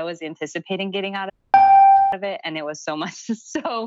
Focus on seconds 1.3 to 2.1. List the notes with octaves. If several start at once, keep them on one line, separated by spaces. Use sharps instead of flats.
G5